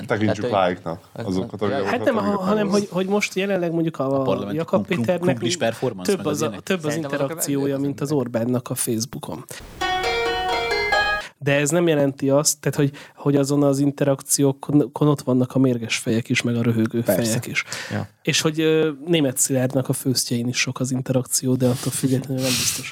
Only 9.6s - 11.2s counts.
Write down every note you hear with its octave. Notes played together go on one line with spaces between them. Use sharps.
F#4
A#4 F5
F#4
A#4 F5
G#4
D#5 G#5